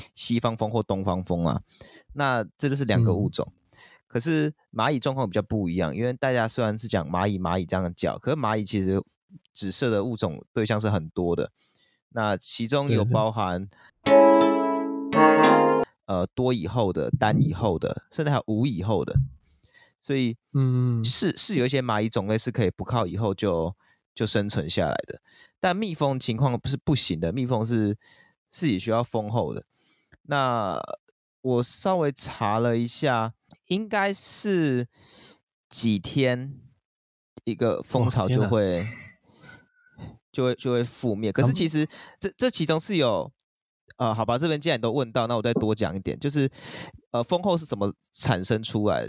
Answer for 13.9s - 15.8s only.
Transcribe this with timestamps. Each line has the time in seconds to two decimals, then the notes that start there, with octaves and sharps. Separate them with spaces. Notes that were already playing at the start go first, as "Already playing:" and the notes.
14.06 G#3 C#4 E4 A4
14.41 A4
15.13 D#3 A3 C#5
15.43 A#3 C4 F4 G#4